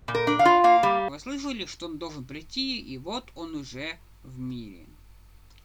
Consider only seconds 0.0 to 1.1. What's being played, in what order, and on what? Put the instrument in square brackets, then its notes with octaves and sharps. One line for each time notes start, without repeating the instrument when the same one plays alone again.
[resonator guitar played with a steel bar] A#2
A#4
D4
F5
F4
A#3 F5
G3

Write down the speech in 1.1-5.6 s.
вы слышали, что он должен прийти, и вот он уже в мире.